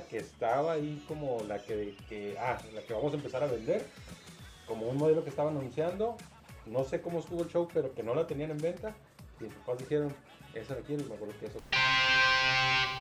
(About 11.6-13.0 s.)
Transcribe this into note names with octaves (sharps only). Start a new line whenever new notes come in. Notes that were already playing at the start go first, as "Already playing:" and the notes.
G4 C5